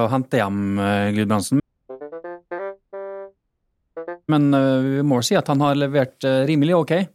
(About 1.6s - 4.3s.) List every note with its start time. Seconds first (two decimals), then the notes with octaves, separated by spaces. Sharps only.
1.89 C3
2.01 D3
2.12 E3
2.24 F3
2.51 F3
2.59 G3
2.93 G3
3.96 E3
4.07 F3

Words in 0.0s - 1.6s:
å hente hjem uh, Gulbrandsen,